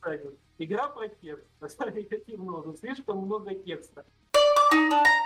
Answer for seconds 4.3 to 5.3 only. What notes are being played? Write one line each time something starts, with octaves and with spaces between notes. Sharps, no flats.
D5
D6
D#4
D4
A#5